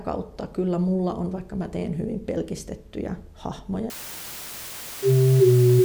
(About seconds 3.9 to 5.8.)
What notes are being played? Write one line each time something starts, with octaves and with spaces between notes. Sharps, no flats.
C3
B2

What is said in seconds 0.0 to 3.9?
kautta kyllä mulla on, vaikka mä teen hyvin pelkistettyjä hahmoja